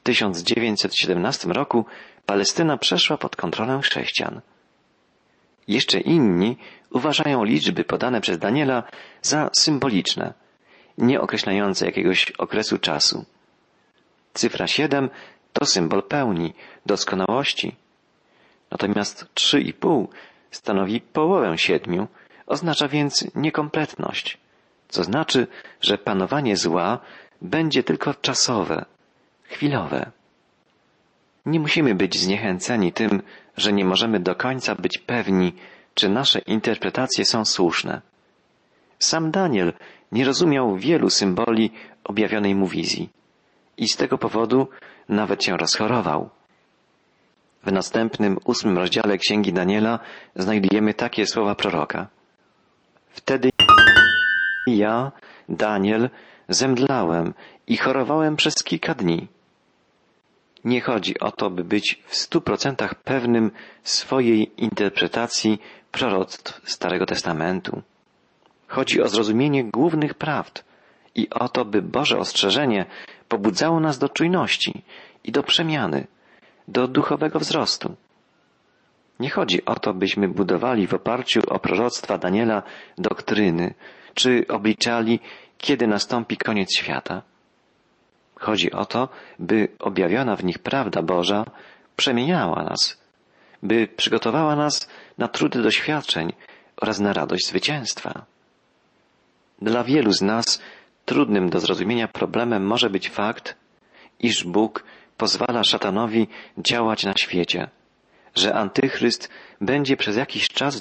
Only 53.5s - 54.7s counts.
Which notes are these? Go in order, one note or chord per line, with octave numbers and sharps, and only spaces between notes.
F7
D#6
G6
A6
F#6